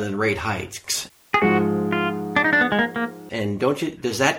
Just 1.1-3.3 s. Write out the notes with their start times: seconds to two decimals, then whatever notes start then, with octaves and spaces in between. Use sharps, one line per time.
1.34 G#4
1.42 G#2 F3 G#3 F#4
1.92 F4
2.36 D4
2.44 D#4
2.53 D4
2.61 B3
2.72 G#3
2.79 A#3
2.96 A#3